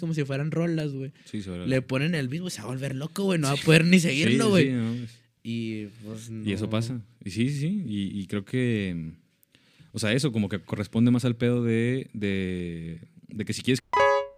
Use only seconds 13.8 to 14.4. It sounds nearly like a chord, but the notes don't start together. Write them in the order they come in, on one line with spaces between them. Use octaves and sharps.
B5 G#4 C#5